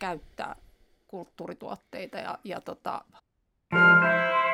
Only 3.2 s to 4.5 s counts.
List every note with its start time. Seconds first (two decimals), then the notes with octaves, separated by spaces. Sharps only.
3.72 C2 F3 G#3 F6
4.02 E4 C5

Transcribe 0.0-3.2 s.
käyttää kulttuurituotteita ja, ja tota,